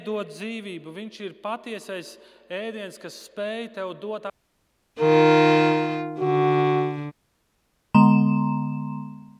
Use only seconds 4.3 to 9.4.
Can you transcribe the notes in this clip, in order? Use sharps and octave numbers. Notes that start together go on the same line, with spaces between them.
D#3 F4 A#4
D3 F#4
D3 G#3 B3 A#5 C6 E7